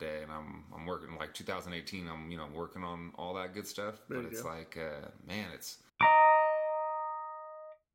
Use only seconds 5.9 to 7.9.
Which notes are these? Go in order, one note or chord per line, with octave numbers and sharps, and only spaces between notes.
D#5 A#5 D6